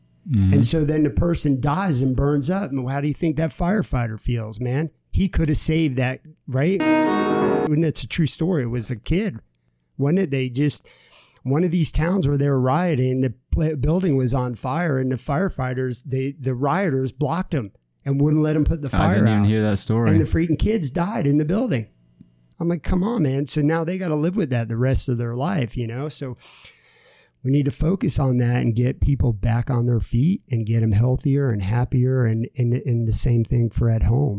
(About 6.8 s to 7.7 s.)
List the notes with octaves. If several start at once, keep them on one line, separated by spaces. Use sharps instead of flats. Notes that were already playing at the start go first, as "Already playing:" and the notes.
Already playing: B2 D#3 D#4
G#3 F#4
F#3
D#3
C#3 F#3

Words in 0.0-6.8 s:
Mm-hmm. And so then the person dies and burns up. And how do you think that firefighter feels, man? He could have saved that, right?